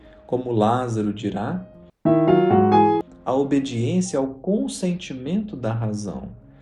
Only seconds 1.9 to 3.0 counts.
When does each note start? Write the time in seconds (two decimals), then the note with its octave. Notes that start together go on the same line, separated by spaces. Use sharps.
2.05 D#3 E4 E5
2.27 F#3 F4 F5
2.50 G#2 F#4 F#5
2.71 E3 G#4 G#5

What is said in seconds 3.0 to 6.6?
a obediência é o consentimento da razão.